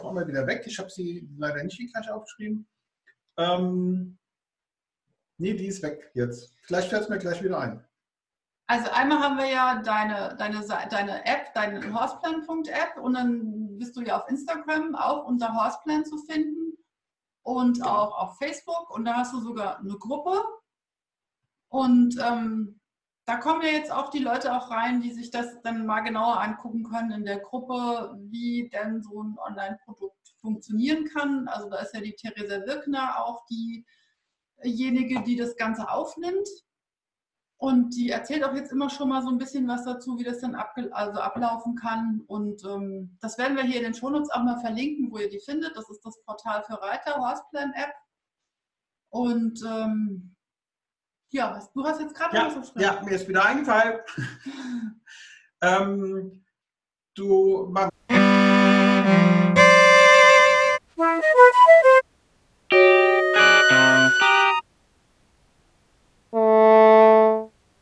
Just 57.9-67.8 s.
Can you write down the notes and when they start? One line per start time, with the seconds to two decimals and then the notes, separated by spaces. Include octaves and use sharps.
58.10 G3 B3
59.04 F3 G3
59.56 C5 D5
60.98 E4
61.21 D#5
61.35 B4
61.53 B5
61.66 E5
61.82 C5
62.72 F#4 G4 C#5 D#5
63.36 G#4 D5 F#6
63.70 C3
64.21 G4 A#5 D#6
66.35 A3